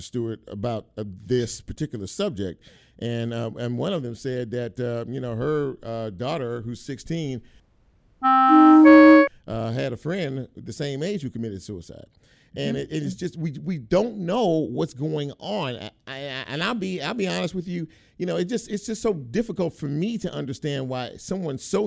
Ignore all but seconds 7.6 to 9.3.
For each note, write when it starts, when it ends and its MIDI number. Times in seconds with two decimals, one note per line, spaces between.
8.23 8.80 60
8.49 9.20 63
8.85 9.25 73